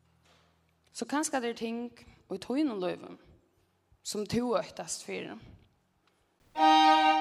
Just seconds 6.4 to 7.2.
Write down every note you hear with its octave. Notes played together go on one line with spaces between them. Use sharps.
D#4 G5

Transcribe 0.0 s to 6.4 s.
Så kanskje det er ting, og tog noen løven, som to øktast for.